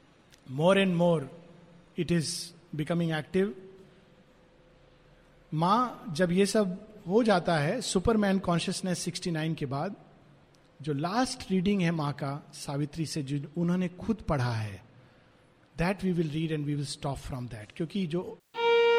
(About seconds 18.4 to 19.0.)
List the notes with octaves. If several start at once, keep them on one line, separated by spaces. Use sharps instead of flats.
A#4